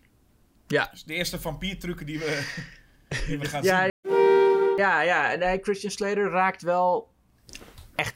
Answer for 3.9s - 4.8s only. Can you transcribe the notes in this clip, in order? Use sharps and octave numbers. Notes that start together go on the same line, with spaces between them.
G4 A#4